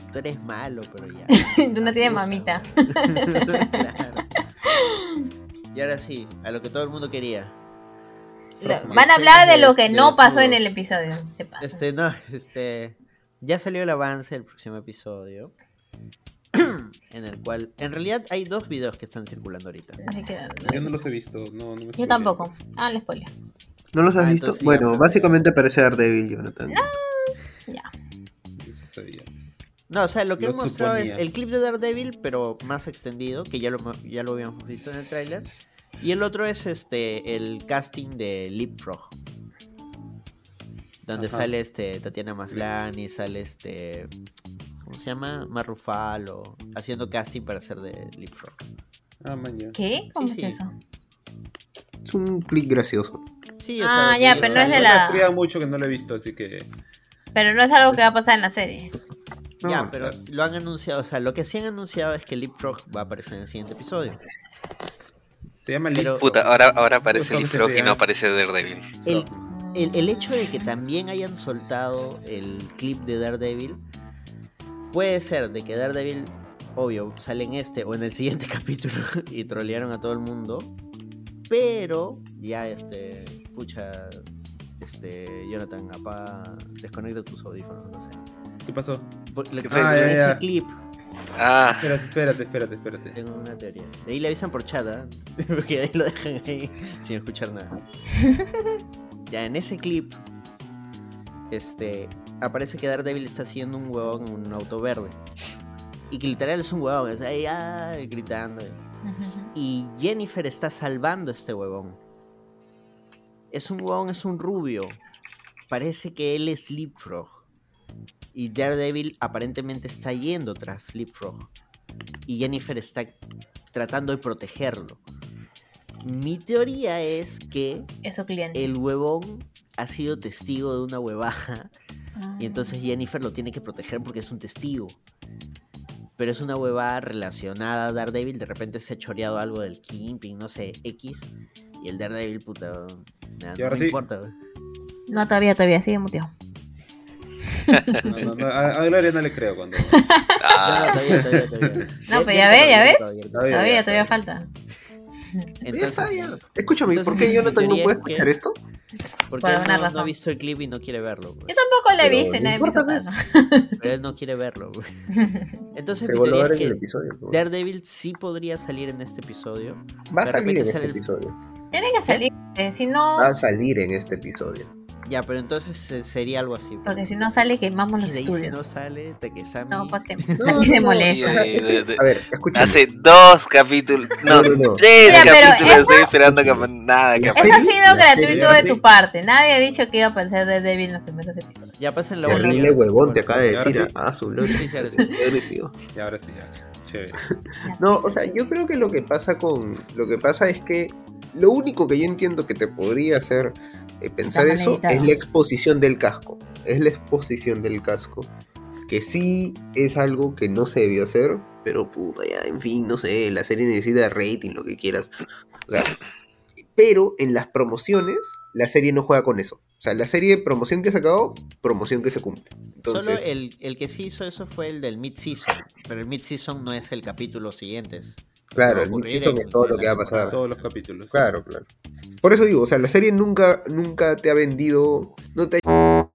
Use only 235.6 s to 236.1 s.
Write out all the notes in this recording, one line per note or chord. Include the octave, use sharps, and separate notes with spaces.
E2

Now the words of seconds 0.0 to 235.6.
Tú eres malo, pero ya. Tú no tienes mamita. claro. Y ahora sí, a lo que todo el mundo quería. Frogman. Van a hablar de lo que De no pasó en el episodio. Se pasa. Este, no, este. Ya salió el avance del próximo episodio. en el cual. En realidad hay dos videos que están circulando ahorita. Así que, Yo no los he visto. No, no me Yo tampoco. Ah, el spoiler. ¿No los has Ah, visto? Bueno, básicamente parece Daredevil, Jonathan. Ya. No, o sea, lo que Lo han mostrado es el clip de Daredevil, pero más extendido, que ya lo, ya lo habíamos visto en el tráiler. Y el otro es este el casting de Leapfrog. Donde Ajá. sale este Tatiana Maslany, sale este. ¿Cómo se llama? Marufalo. Haciendo casting para ser de Leapfrog. Ah, mañana. ¿Qué? ¿Cómo Sí, es sí. eso? Es un clip gracioso. Sí, Ah, lo ya, que- pero o no sea, es de la- Me mucho que no lo he visto, así que. Pero no es algo que va a pasar en la serie. Ya, pero claro. lo han anunciado. O sea, lo que sí han anunciado es que Leapfrog va a aparecer en el siguiente episodio. Se llama Pero- Leapfrog. Puta, ahora, ahora aparece Leapfrog y no aparece Daredevil. El, el, el hecho de que también hayan soltado el clip de Daredevil puede ser de que Daredevil, obvio, sale en este o en el siguiente capítulo y trolearon a todo el mundo, pero ya este, pucha, este, Jonathan, apaga, desconecta tus audífonos, no sé. ¿Qué pasó? Lo. Ah, ese ya. clip Ah, Espérate, espérate, espérate, espérate. tengo una teoría. De ahí le avisan por chat, ¿ah? porque ahí lo dejan ahí sin escuchar nada. ya en ese clip, este, aparece que Daredevil está haciendo un huevón en un auto verde. Y que literal es un huevón, está ahí ah, gritando. Y Jennifer está salvando a este huevón. Es un huevón, es un rubio. Parece que él es Leapfrog. Y Daredevil aparentemente está yendo tras Leapfrog. Y Jennifer está tratando de protegerlo. Mi teoría es que Eso el huevón ha sido testigo de una huevaja Ah. y entonces Jennifer lo tiene que proteger porque es un testigo. Pero es una huevada relacionada a Daredevil. De repente se ha choreado algo del Kingpin, no sé, X. Y el Daredevil, puta. nada, no ahora me sí. importa. No, todavía, todavía, sigue muteado. No, no, no, a, a Gloria no le creo cuando. Ah, No, no, todavía, todavía, todavía. No, pero ya ves, ya ves. Todavía, Todavía, falta. Entonces, ya está, ya. Escúchame, ¿por entonces, qué mi Jonathan no que- escuchar esto? Porque Por él alguna no, no ha razón. visto el clip y no quiere verlo. güey. Yo tampoco la he visto y no no he visto caso. Pero él no quiere verlo. güey. Entonces, mi teoría es que episodio. pues. Daredevil sí podría salir en este episodio. Va a salir en este el- episodio. Tiene que salir, eh, si no, Va a salir en este episodio. Ya, pero entonces eh, sería algo así. porque si no sale quemamos los de ahí si estudios. no sale, Takesami. No, para que No, aquí se no, no, molesta. A ver, escúchame. hace dos capítulos, no, No, no, tres capítulos esa- estoy esperando que nada, que Eso ha sido la serie gratuito de tu parte. Nadie ha dicho que iba a aparecer de Devil en los primeros episodios. Ya pasen la Terrible huevón te acaba de decir. Ah, su lore. Sí, sí, ahora sí. Y ahora sí, ya. Chévere. No, o sea, yo creo que lo que pasa con. Lo que pasa es que lo único que yo entiendo que te podría hacer pensar eso editado. es la exposición del casco. Es la exposición del casco. Que sí es algo que no se debió hacer, pero puta, ya, en fin, no sé, la serie necesita rating, lo que quieras. O sea, pero en las promociones, la serie no juega con eso. O sea, la serie promoción que ha sacado, promoción que se cumple. Entonces, Solo el, el que sí hizo eso fue el del mid-season. Pero el mid-season no es el capítulo siguientes. Claro, el mid-season es todo lo que va a pasar. Todos los capítulos. Claro, claro. Por eso digo, o sea, la serie nunca, nunca te ha vendido, no te ha